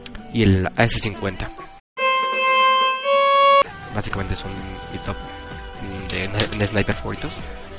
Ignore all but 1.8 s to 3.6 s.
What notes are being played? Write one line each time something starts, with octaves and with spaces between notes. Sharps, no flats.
C5
C5
C#5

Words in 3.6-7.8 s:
Básicamente son mi top de, de sniper favoritos.